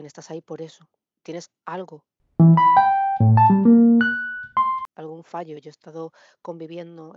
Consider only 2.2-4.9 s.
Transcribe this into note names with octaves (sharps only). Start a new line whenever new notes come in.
E3
B5
G5
A2
A5
G3
A#3
F#6
C6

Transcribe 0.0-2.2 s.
estás ahí por eso, tienes algo